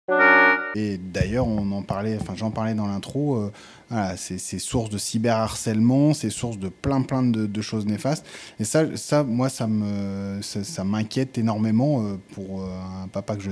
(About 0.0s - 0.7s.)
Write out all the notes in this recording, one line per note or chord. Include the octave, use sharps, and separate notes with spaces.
F#3 C#4 D4 A#4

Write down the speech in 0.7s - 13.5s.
Et d'ailleurs, on en parlait, enfin j'en parlais dans l'intro. Euh, voilà, c'est source de cyberharcèlement, c'est source de plein plein de, choses néfastes. Et ça, ça moi, ça me, ça, m'inquiète énormément euh, pour un papa que je